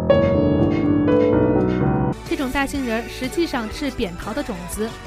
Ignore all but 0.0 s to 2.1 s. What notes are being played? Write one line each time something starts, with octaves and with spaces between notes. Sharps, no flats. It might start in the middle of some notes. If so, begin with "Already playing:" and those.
Already playing: E1
F#1 C#5
D3
A1
G2
A3 B4
B1
F#3
C#2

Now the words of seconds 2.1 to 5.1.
这种大杏仁实际上是扁桃的种子，